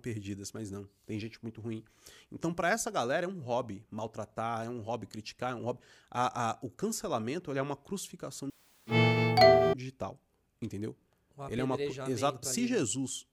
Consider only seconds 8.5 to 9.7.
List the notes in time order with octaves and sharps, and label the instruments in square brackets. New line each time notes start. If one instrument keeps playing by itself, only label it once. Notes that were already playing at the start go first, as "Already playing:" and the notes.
[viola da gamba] A#2 E3 A4
[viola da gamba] E2 G4 [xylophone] E5 F#5